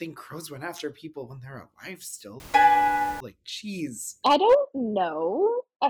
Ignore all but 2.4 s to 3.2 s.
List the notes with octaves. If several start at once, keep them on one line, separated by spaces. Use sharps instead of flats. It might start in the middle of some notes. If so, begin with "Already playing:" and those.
D4 B4 G#5 A5